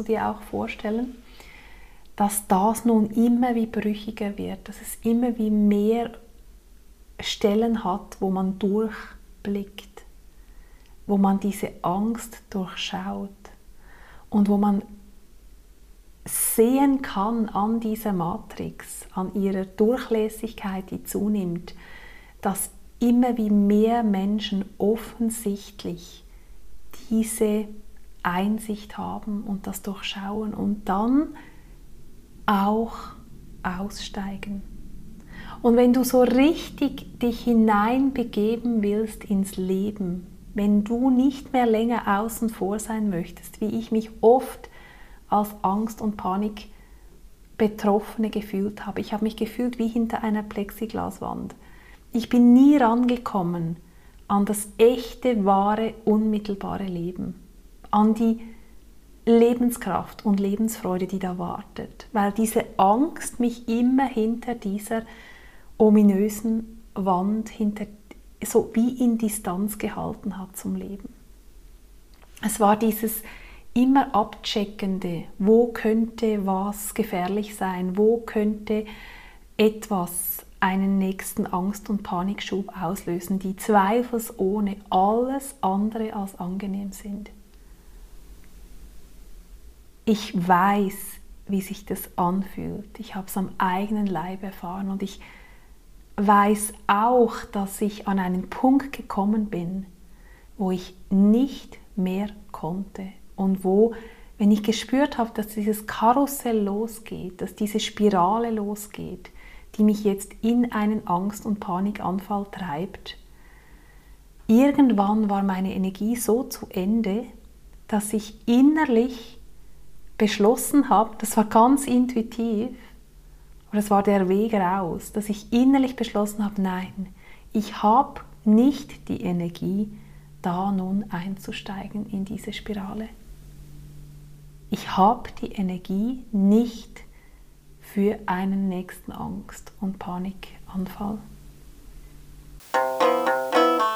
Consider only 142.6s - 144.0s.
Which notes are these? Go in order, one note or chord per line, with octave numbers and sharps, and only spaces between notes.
C3
F3 B3 E4
C3
F3 B3 E4
A3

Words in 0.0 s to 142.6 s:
dir auch vorstellen, dass das nun immer wie brüchiger wird, dass es immer wie mehr Stellen hat, wo man durchblickt, wo man diese Angst durchschaut und wo man sehen kann an dieser Matrix, an ihrer Durchlässigkeit, die zunimmt, dass immer wie mehr Menschen offensichtlich diese Einsicht haben und das durchschauen und dann auch aussteigen. Und wenn du so richtig dich hineinbegeben willst ins Leben, wenn du nicht mehr länger außen vor sein möchtest, wie ich mich oft als Angst und Panik Betroffene gefühlt habe. Ich habe mich gefühlt wie hinter einer Plexiglaswand. Ich bin nie rangekommen an das echte, wahre, unmittelbare Leben, an die Lebenskraft und Lebensfreude, die da wartet, weil diese Angst mich immer hinter dieser ominösen Wand, hinter, so wie in Distanz gehalten hat zum Leben. Es war dieses immer abcheckende, wo könnte was gefährlich sein, wo könnte etwas einen nächsten Angst- und Panikschub auslösen, die zweifelsohne alles andere als angenehm sind. Ich weiß, wie sich das anfühlt. Ich habe es am eigenen Leib erfahren und ich weiß auch, dass ich an einen Punkt gekommen bin, wo ich nicht mehr konnte und wo, wenn ich gespürt habe, dass dieses Karussell losgeht, dass diese Spirale losgeht, die mich jetzt in einen Angst- und Panikanfall treibt, irgendwann war meine Energie so zu Ende, dass ich innerlich beschlossen habe, das war ganz intuitiv, aber das war der Weg raus, dass ich innerlich beschlossen habe, nein, ich habe nicht die Energie, da nun einzusteigen in diese Spirale. Ich habe die Energie nicht für einen nächsten Angst- und Panikanfall.